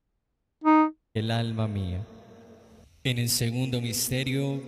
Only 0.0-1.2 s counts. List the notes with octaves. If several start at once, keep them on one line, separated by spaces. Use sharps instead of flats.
D#4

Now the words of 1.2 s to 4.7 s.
el alma mía. En el segundo misterio